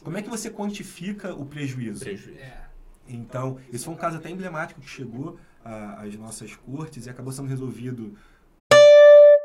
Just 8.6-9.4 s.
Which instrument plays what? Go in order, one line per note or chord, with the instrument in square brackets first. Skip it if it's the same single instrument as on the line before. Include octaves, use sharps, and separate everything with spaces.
[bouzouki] D5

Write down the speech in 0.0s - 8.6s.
Como é que você quantifica o prejuízo? Prejuízo. É. Então, esse foi um caso até emblemático que chegou às nossas cortes e acabou sendo resolvido